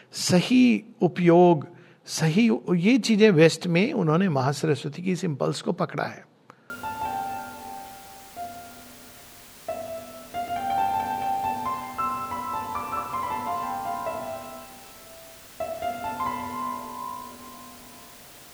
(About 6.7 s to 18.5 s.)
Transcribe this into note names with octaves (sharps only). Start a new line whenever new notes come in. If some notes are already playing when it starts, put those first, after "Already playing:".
Already playing: F6
A5
A5
G5
F5
E5
F5
F5
G5
G5
A5
A5
G5
G5
A5
C6
E6
B5
A5
D6
E6
D6
C6
B5
A5
F5
G5
F5
E5
E5
F5
A5
C6
B5